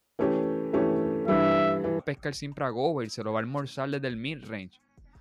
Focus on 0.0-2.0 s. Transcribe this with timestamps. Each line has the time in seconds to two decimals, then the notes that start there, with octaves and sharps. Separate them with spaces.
0.19 E3 A3 C#4 G4
0.73 E3 A3 C#4 G4
1.28 G2 E3 G3 E5
1.84 E3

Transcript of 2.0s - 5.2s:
a pescar siempre a Govern, se lo va a almorzar desde el mid-range.